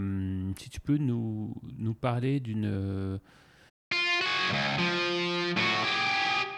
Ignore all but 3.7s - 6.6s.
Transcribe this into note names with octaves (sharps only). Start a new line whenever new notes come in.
F4
F#4 G#4
C#2 G2
F3
A2 F#4
G4 G#4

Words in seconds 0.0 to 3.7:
si tu peux nous, nous parler d'une